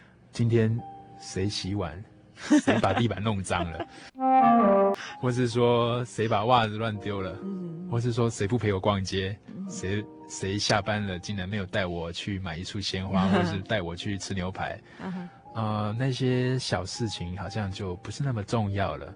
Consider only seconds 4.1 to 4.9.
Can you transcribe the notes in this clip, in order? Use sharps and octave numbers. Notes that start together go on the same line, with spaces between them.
C4
A#3
G3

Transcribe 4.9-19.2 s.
或是说谁把袜子乱丢了，嗯，或是说谁不陪我逛街，谁谁下班了竟然没有带我去买一束鲜花， 或是带我去吃牛排，呃，那些小事情好像就不是那么重要了。